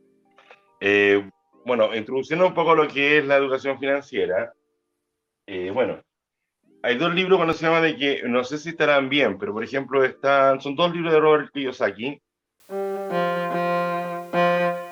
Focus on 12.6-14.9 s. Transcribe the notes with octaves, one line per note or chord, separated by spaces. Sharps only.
G3
F3
F3
F3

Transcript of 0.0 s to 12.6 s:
Eh, bueno, introduciendo un poco lo que es la educación financiera, eh, bueno, hay dos libros cuando se llama de que, no sé si estarán bien, pero por ejemplo, están, son dos libros de Robert Kiyosaki,